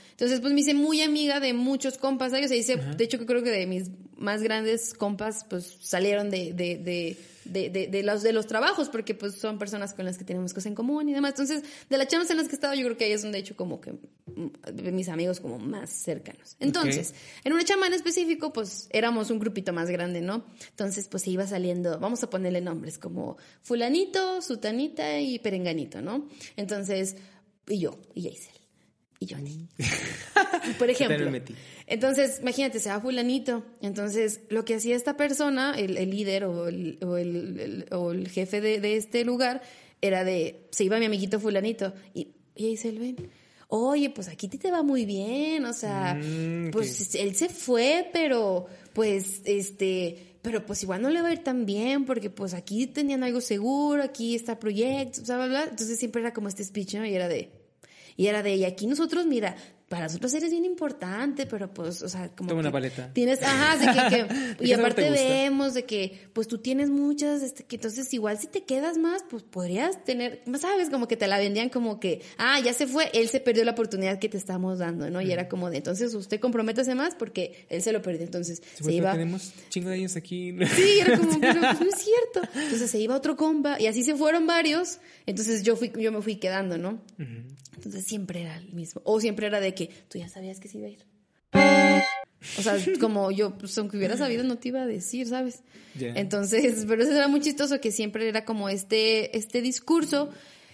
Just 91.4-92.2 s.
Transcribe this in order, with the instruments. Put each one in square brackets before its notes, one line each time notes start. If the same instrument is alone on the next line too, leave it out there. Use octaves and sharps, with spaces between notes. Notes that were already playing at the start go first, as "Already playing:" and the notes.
[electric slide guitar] G3 D4 [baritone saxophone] C#4 [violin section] C#5 G5 C7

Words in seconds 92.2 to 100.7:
O sea, como yo, pues aunque hubiera sabido, no te iba a decir, ¿sabes? Entonces, pero eso era muy chistoso que siempre era como este, este discurso